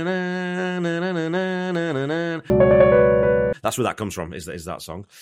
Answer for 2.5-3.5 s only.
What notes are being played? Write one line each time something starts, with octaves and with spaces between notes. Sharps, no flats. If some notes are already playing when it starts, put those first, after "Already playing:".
Already playing: C#2 B2 F#3 D5
C#5
D5
C#5
B4
B4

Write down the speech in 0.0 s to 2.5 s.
na na na na na na na.